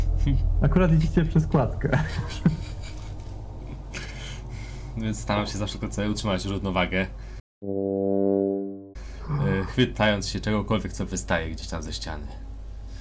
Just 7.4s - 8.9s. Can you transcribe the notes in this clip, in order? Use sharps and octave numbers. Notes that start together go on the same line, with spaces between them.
G2